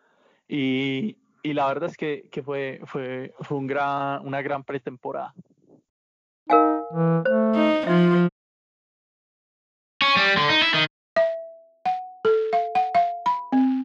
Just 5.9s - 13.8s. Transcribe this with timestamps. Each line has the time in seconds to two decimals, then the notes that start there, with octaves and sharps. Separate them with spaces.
6.50 D#4 A#4 F5 G#5
6.93 E3
7.25 A3 C5
7.55 D#4
7.87 F3 D#4 F4 E5
10.02 C#4
10.17 G3
10.37 D3
10.49 D#4
10.62 E4
10.74 D#3
11.16 E5
11.86 F#5
12.25 A4
12.53 F5
12.75 F#5
12.95 F5
13.26 B5
13.52 C4